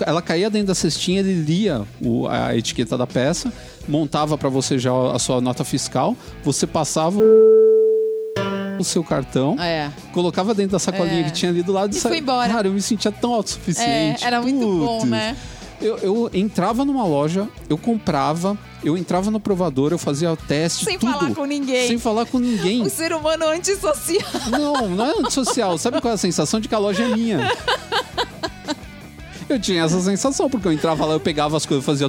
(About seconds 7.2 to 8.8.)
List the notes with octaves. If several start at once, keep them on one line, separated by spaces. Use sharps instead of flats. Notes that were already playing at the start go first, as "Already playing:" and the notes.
Already playing: A3
G3